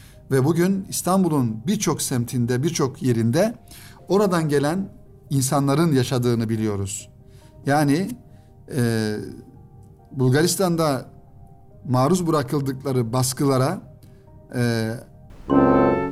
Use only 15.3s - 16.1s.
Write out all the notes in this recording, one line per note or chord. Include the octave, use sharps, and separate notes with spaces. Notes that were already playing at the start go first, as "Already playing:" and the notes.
C#2 F#2 C#3 C4 C#4 A4 C6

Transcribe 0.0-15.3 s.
ve bugün İstanbul'un birçok semtinde birçok yerinde oradan gelen insanların yaşadığını biliyoruz. Yani e, Bulgaristan'da maruz bırakıldıkları baskılara e,